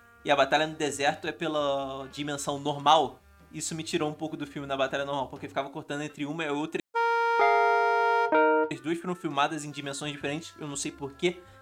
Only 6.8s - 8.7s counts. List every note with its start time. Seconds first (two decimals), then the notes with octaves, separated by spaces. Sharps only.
6.95 A#4
7.39 G#4 F5
8.32 D#4 A#4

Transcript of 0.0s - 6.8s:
e a batalha no deserto é pela dimensão normal. Isso me tirou um pouco do filme na batalha normal, porque ficava cortando entre uma e outra.